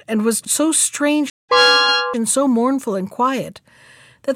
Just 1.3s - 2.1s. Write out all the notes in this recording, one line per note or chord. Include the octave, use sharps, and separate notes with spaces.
B4 G#5 C6 D6 F6 G#6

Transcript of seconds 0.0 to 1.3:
and was so strange